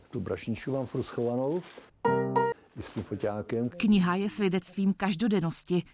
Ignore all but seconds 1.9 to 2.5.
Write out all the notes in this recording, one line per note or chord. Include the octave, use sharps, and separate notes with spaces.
C3 G3 A#4 A#5
A#4 A#5